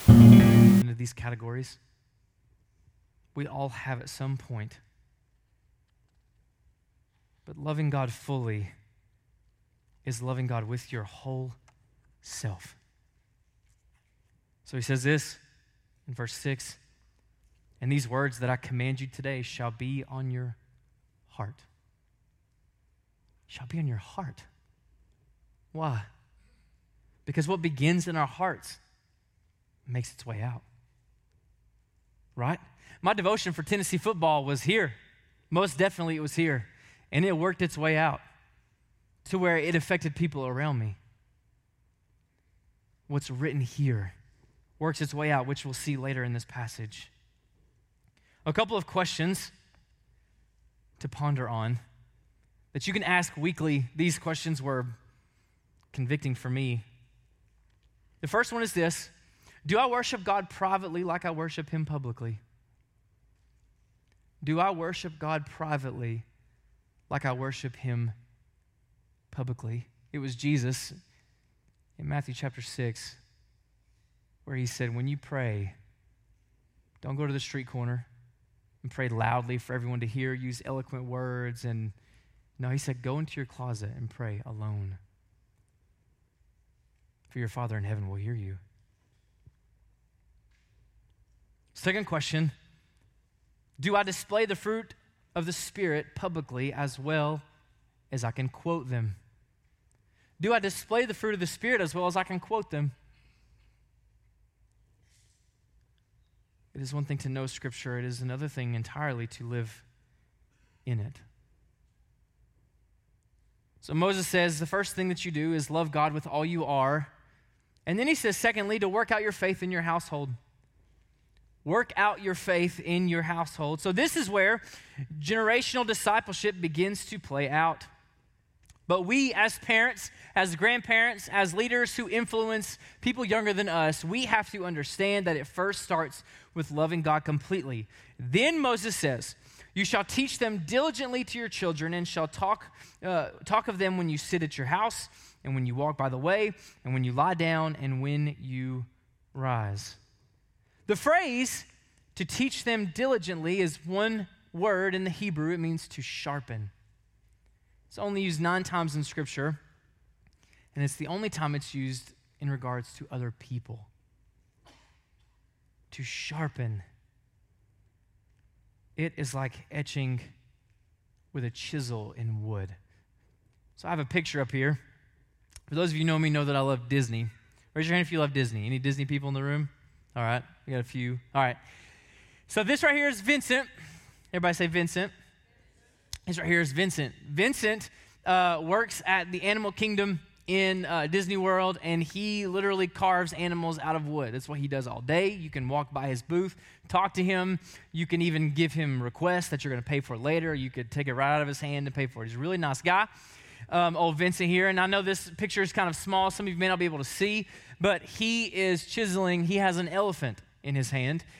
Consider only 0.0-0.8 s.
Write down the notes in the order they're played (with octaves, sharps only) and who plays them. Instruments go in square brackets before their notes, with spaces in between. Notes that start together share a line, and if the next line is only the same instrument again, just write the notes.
[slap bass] A#2 G3
G#3
G3
A#2